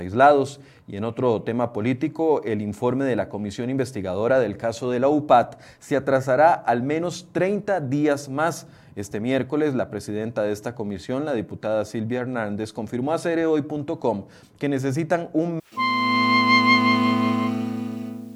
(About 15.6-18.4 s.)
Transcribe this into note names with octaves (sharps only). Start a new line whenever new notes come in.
A2 B3 C6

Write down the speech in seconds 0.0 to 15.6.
aislados. Y en otro tema político, el informe de la comisión investigadora del caso de la UPAT se atrasará al menos 30 días más. Este miércoles, la presidenta de esta comisión, la diputada Silvia Hernández, confirmó a cereoy.com que necesitan un